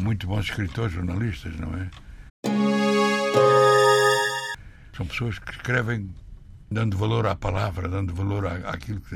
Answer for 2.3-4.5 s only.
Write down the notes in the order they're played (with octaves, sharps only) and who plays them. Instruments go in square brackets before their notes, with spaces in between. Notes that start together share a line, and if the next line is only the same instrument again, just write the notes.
[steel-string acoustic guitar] C#3 G#3 [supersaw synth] G#4 C#5
[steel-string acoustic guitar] C3 C5 [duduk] G#4 [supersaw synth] A#5 G#6 A6